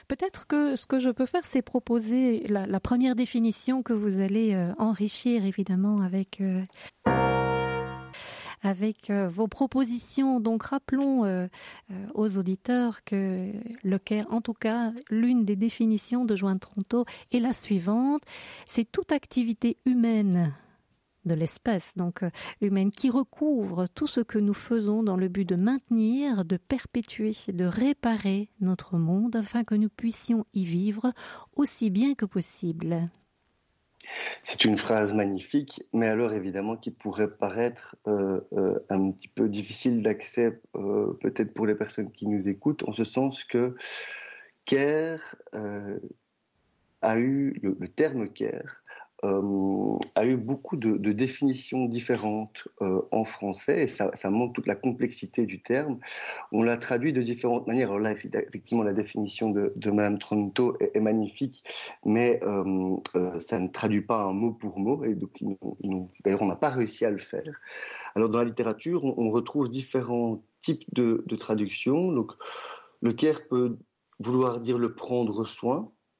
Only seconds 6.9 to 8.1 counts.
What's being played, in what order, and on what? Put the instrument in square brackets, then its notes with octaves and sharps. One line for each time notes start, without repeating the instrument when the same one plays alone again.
[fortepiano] C2 [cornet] A#4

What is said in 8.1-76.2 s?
avec vos propositions. Donc, rappelons aux auditeurs que le care, en tout cas, l'une des définitions de Joint Toronto est la suivante. C'est toute activité humaine de l'espèce, donc euh, humaine, qui recouvre tout ce que nous faisons dans le but de maintenir, de perpétuer, de réparer notre monde afin que nous puissions y vivre aussi bien que possible. C'est une phrase magnifique, mais alors évidemment qui pourrait paraître euh, euh, un petit peu difficile d'accès peut-être pour les personnes qui nous écoutent, en ce sens que care a eu, le, terme care euh, a eu beaucoup de, définitions différentes euh, en français et ça, montre toute la complexité du terme. On l'a traduit de différentes manières. Alors là, effectivement, la définition de, de Madame Tronto est, magnifique, mais euh, ça ne traduit pas un mot pour mot et donc d'ailleurs on n'a pas réussi à le faire. Alors dans la littérature, on, on retrouve différents types de, de traductions. Donc le care peut vouloir dire le prendre soin,